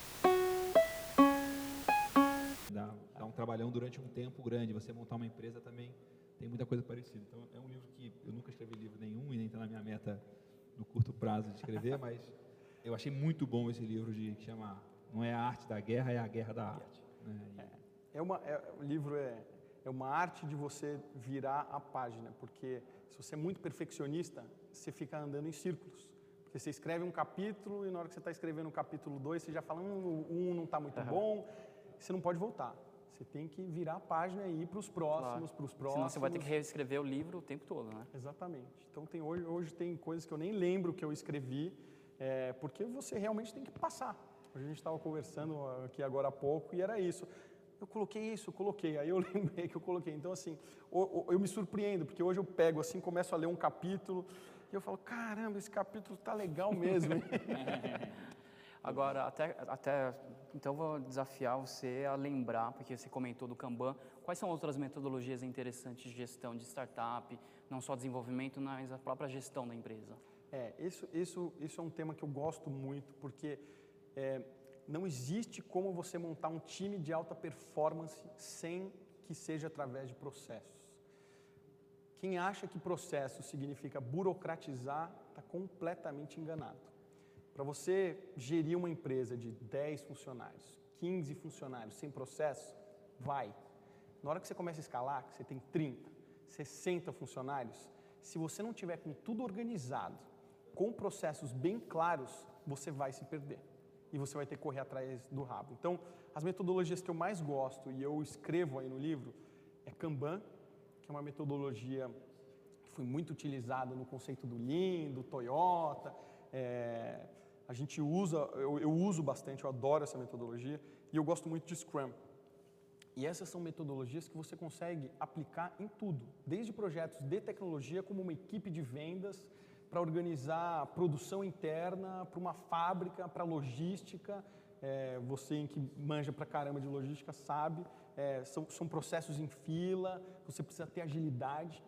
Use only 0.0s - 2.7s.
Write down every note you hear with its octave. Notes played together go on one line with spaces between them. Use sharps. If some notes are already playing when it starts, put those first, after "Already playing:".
F#4
E5
C#4
G#5
C#4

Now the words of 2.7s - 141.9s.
Dá, dá, um trabalhão durante um tempo grande. Você montar uma empresa também tem muita coisa parecida. Então, é um livro que eu nunca escrevi livro nenhum e nem está na minha meta no curto prazo de escrever, mas eu achei muito bom esse livro de que chama não é a arte da guerra, é a guerra da arte. Né? E... É, é uma, é, o livro é, é uma arte de você virar a página, porque se você é muito perfeccionista, você fica andando em círculos. Porque você escreve um capítulo e na hora que você está escrevendo o capítulo 2, você já fala, hum, o 1 um não está muito uhum. bom, você não pode voltar. Você tem que virar a página e ir para os próximos, claro. para os próximos. Senão você vai ter que reescrever o livro o tempo todo, né? Exatamente. Então tem, hoje, hoje tem coisas que eu nem lembro que eu escrevi, é, porque você realmente tem que passar. A gente estava conversando aqui agora há pouco e era isso. Eu coloquei isso, eu coloquei. Aí eu lembrei que eu coloquei. Então, assim, eu me surpreendo, porque hoje eu pego, assim, começo a ler um capítulo e eu falo, caramba, esse capítulo tá legal mesmo. Agora, até, até, então vou desafiar você a lembrar, porque você comentou do Kanban, quais são outras metodologias interessantes de gestão de startup, não só desenvolvimento, mas a própria gestão da empresa? É, isso, isso, isso é um tema que eu gosto muito, porque é, não existe como você montar um time de alta performance sem que seja através de processos. Quem acha que processo significa burocratizar está completamente enganado. Para você gerir uma empresa de 10 funcionários, 15 funcionários sem processo, vai. Na hora que você começa a escalar, que você tem 30, 60 funcionários, se você não tiver com tudo organizado, com processos bem claros, você vai se perder e você vai ter que correr atrás do rabo. Então, as metodologias que eu mais gosto e eu escrevo aí no livro é Kanban, que é uma metodologia que foi muito utilizada no conceito do Lean, do Toyota. É, a gente usa, eu, eu uso bastante, eu adoro essa metodologia e eu gosto muito de Scrum. E essas são metodologias que você consegue aplicar em tudo, desde projetos de tecnologia, como uma equipe de vendas, para organizar a produção interna, para uma fábrica, para logística. É, você que manja para caramba de logística sabe, é, são, são processos em fila, você precisa ter agilidade.